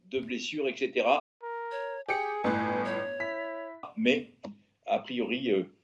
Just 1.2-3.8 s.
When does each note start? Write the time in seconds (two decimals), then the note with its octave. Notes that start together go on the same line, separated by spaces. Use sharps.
1.42 A#4
1.71 C#5
2.09 G4 G#4 G#5 C#7
2.44 G1 A2 B4
2.85 C#5
3.20 E4 B6